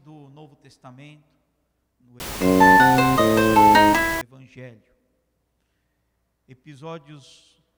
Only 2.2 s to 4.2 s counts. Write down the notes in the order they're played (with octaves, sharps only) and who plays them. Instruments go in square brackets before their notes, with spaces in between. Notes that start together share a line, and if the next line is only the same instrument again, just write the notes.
[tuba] F#2 [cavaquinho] C5
[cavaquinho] A5
[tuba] C3 [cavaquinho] F#5
[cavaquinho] C5
[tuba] A2 [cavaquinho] D#5
[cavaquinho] C5
[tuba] G#2 [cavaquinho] A4
[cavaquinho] D#4
E4